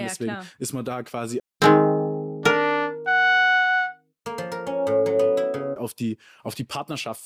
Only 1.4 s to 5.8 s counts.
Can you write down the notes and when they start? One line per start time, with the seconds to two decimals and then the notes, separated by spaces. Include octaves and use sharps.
1.62 D#3 G#3 C4
2.45 D4 A#4
3.08 F#5
4.26 A#3
4.38 F3
4.52 A#4
4.67 C#4
4.87 A2
5.06 F#3
5.19 B3
5.37 E4
5.54 C#3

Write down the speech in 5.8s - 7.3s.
auf die, auf die Partnerschaft